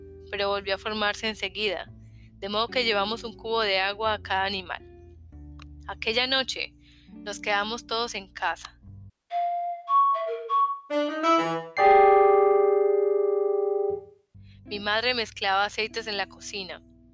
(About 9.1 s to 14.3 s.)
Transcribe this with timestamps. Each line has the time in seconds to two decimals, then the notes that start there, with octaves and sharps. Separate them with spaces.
9.30 F5
9.87 C#6
10.13 E5
10.27 A#4
10.48 C#6
10.91 D4
11.08 D#4
11.23 E4
11.38 E3
11.77 G4 G#4 D5 G5 C7